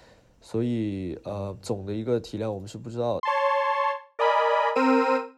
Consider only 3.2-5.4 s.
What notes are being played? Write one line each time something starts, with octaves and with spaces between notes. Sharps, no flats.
C#5 A5 C6
A#4 D5 D#5 G#5 B5
C4 A#4 C5 E6 D#7